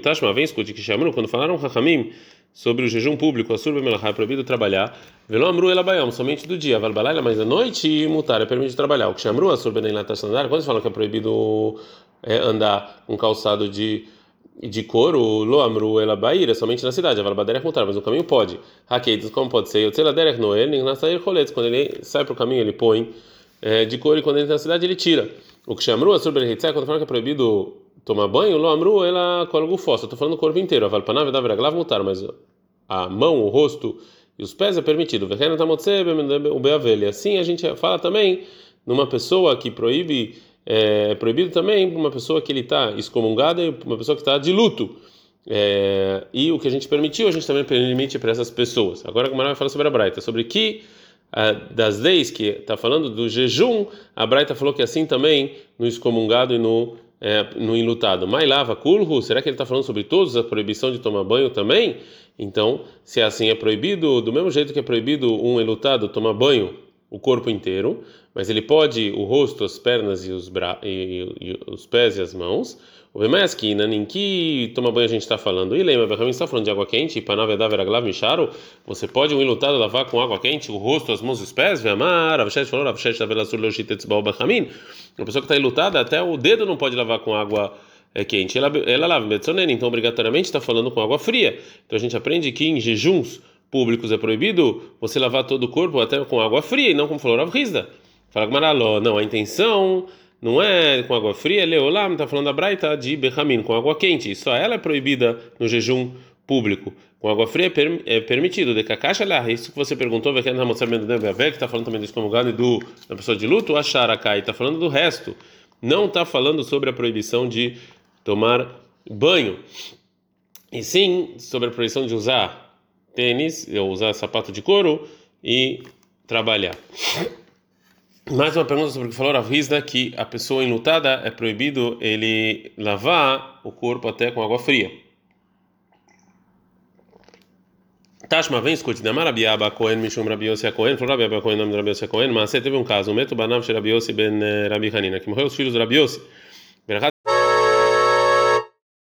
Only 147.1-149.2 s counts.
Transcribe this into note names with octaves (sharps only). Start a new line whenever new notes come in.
B2 A4 C#5 A#5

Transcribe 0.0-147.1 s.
Tashma, vem escute que chamam quando falaram Hakamim sobre o jejum público, a surba melachá é proibido trabalhar, velo amru elabayam, somente do dia, valbalaila, mas à noite mutar é permitido trabalhar. O que surba nem latasandar, quando eles falam que é proibido é, andar com calçado de de couro, lo amru elabair, é somente na cidade, a valbaderech mutar, mas no caminho pode. Hakeitos, como pode ser? O tzeladerech noel, nem na sair roletes, quando ele sai para o caminho ele põe é, de couro e quando ele entra na cidade ele tira. O que chamru, a sobre quando fala que é proibido tomar banho, lo amru, ela colga o fósforo. Estou falando o corpo inteiro. A valpanav da vraglav mutar, mas a mão, o rosto e os pés é permitido. O beavel. Assim a gente fala também numa pessoa que proíbe é proibido também uma pessoa que ele está excomungada e uma pessoa que está de luto. É, e o que a gente permitiu, a gente também permite para essas pessoas. Agora a vai falar sobre a Braita, sobre que das leis que está falando do jejum, a Braita falou que assim também no excomungado e no é, no enlutado. Mas lava kulhu, será que ele está falando sobre todos a proibição de tomar banho também? Então, se é assim é proibido, do mesmo jeito que é proibido um enlutado tomar banho o corpo inteiro, mas ele pode o rosto, as pernas e os, bra e, e, os pés e as mãos. O Bemesquina, em que toma banho a gente está falando? E lembra, Benjamin está falando de água quente, e Panavedá Veraglav Micharo, você pode um ilutado lavar com água quente o rosto, as mãos e os pés? Vemar, Avshet falou, Avshet da Velasur Loshitetzbal Benjamin. Uma pessoa que está ilutada, até o dedo não pode lavar com água é quente. Ela, ela lava então obrigatoriamente está falando com água fria. Então a gente aprende que em jejuns públicos é proibido você lavar todo o corpo até com água fria e não com flor Rav Fala Gmaraló, não, a intenção não é com água fria, Leolam está falando da Braita de Bechamin, com água quente. Só ela é proibida no jejum público. Com água fria é, per, é permitido. De caixa lá, isso que você perguntou, vai querer mostrar do que está falando também do excomungado e do da pessoa de luto, a Sharakai está falando do resto. Não está falando sobre a proibição de tomar banho. E sim sobre a proibição de usar tênis, ou usar sapato de couro e trabalhar. Mais uma pergunta sobre o que falou a Rizda, que a pessoa enlutada é proibido ele lavar o corpo até com água fria. Tashma vem escute, da Marabiaba Cohen Mishum Rabiose a Cohen, falou Rabiaba Cohen, nome de Rabiose a Cohen, mas teve um caso, o Meto Banav Rabiose ben eh, Rabi Hanina, que morreu os filhos de Rabiose.